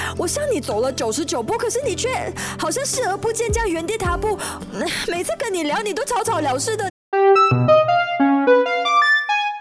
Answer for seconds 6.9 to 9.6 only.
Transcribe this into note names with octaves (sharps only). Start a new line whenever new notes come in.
G4
E6
B2
D#5
F5
C#4
B4
F5
D6
A6
G#5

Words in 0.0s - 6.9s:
我向你走了九十九步，可是你却好像视而不见，这样原地踏步。每次跟你聊，你都草草了事的。